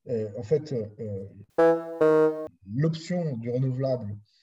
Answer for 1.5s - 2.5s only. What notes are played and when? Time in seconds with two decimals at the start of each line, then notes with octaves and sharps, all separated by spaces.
1.59 E3
2.01 D#3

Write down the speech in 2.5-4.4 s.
l'option du renouvelable,